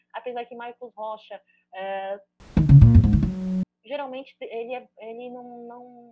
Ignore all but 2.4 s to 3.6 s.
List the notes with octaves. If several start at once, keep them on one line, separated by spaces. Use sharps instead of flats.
D#3
C#3
A#2
F#2
G#2
D#3
F#3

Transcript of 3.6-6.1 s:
geralmente, ele, é, ele não, não,